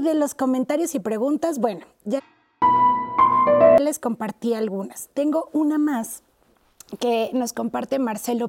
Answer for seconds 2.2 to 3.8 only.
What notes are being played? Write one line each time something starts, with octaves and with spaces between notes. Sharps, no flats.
B5
C6
D5
E5